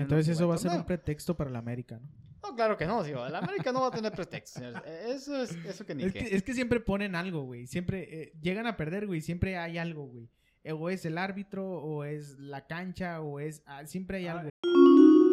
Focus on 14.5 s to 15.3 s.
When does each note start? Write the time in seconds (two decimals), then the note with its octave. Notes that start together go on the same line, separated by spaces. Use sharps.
14.64 F4
14.75 C#4
14.86 D#4
14.97 F#4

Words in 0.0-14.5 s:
Entonces eso va a ser un pretexto para la América, ¿no? No, claro que no, digo, el América no va a tener pretextos, señores. Eh, Eso es eso que ni Es que, es que siempre ponen algo, güey. Siempre eh, llegan a perder, güey. Siempre hay algo, güey. Eh, O es el árbitro, o es la cancha, o es... ah, siempre hay Ah, algo.